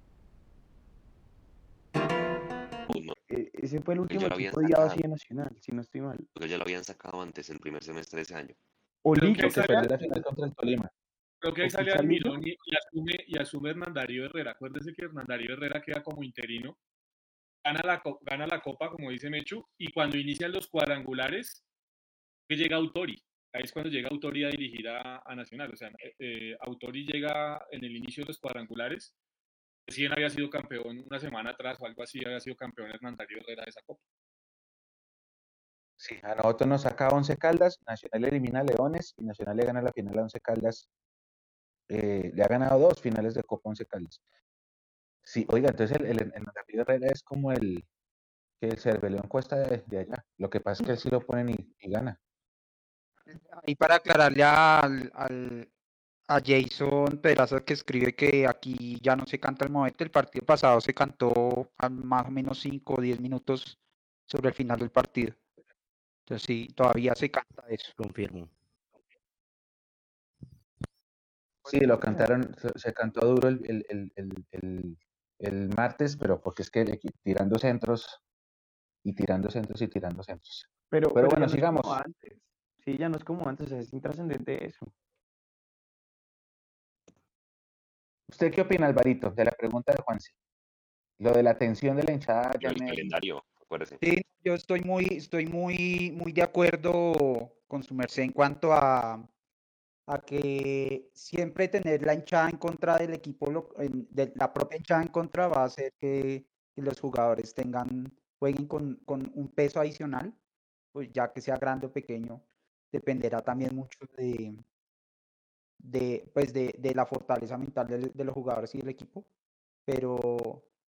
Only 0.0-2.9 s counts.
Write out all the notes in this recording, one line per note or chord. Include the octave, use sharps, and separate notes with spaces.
E2 D#3 G3 A#3 F4
E2 F3 F4 B4
B3
A#3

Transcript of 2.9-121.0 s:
no, no, E- Ese fue el último equipo odiado así de Nacional, si no estoy mal. porque ya lo habían sacado antes, en el primer semestre de ese año. Olito, que perdió la final contra el Tolima. Creo que ahí sale. Almirón y, y asume, y asume Hernán Darío Herrera. Acuérdese que Hernán Darío Herrera queda como interino. Gana la, co- gana la copa, como dice Mechu, y cuando inician los cuadrangulares, que llega Autori. Ahí es cuando llega Autori a dirigir a, a Nacional. O sea, eh, eh, Autori llega en el inicio de los cuadrangulares. Recién había sido campeón una semana atrás o algo así, había sido campeón Hernán Darío Herrera de esa copa. Sí, a nosotros nos saca 11 Caldas, Nacional elimina a Leones y Nacional le gana la final a 11 Caldas. Eh, le ha ganado dos finales de Copa 11 Caldas. Sí, oiga, entonces el, el, el Darío Herrera es como el que el Cerveleón cuesta de, de allá. Lo que pasa es que él sí lo ponen y, y gana. Y para aclararle al, al- a Jason Pedraza que escribe que aquí ya no se canta el momento, el partido pasado se cantó a más o menos 5 o 10 minutos sobre el final del partido. Entonces sí, todavía se canta eso. Confirmo. Sí, lo cantaron, se, cantó duro el, el, el, el, el- el martes, pero porque es que tirando centros y tirando centros y tirando centros. Pero, bueno, no sigamos. antes. Sí, ya no es como antes, es intrascendente eso. ¿Usted qué opina, Alvarito, de la pregunta de Juanse? Lo de la atención de la hinchada Y ya el me... calendario, acuérdese. Sí, yo estoy muy, estoy muy, muy de acuerdo con su merced en cuanto a, a que siempre tener la hinchada en contra del equipo, de la propia hinchada en contra va a hacer que, los jugadores tengan, jueguen con, con un peso adicional, pues ya que sea grande o pequeño, dependerá también mucho de, de, pues de, de la fortaleza mental de, los jugadores y del equipo, pero,